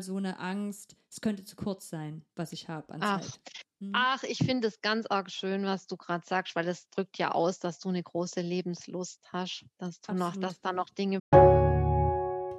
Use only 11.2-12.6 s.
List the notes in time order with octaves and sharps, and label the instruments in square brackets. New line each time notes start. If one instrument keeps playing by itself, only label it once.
[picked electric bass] D#2 A2 D3 [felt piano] F#4 C#5 G#5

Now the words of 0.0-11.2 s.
so eine Angst, es könnte zu kurz sein, was ich habe an Ach. Zeit. Mhm. Ach, ich finde es ganz arg schön, was du gerade sagst, weil das drückt ja aus, dass du eine große Lebenslust hast, dass du noch, Absolut. dass da noch Dinge